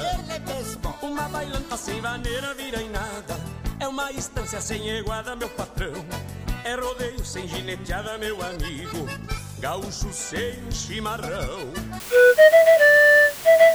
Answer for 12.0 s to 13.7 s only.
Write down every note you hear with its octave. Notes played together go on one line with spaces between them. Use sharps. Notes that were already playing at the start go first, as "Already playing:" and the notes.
B4
D#5
E5
E5
D5
E5
E5